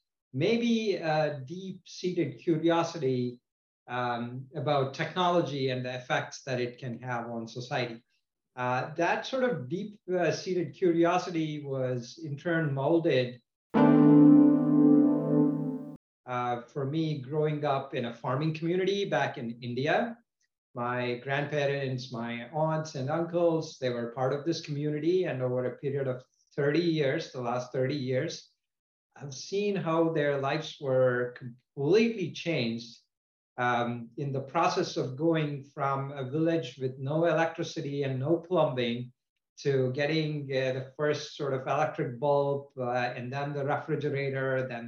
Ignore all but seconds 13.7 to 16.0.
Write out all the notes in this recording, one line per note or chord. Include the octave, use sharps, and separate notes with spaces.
D#3 A3 B3 C4 D4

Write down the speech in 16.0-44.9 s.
uh, for me growing up in a farming community back in India my grandparents, my aunts and uncles, they were part of this community. And over a period of 30 years, the last 30 years, I've seen how their lives were completely changed um, in the process of going from a village with no electricity and no plumbing to getting uh, the first sort of electric bulb uh, and then the refrigerator, then